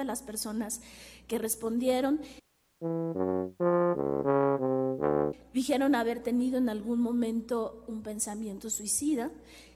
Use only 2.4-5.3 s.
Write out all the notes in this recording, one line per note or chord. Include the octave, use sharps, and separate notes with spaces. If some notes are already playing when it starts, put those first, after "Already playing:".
E3
F#2
F3
C#2
C#3
C3
D2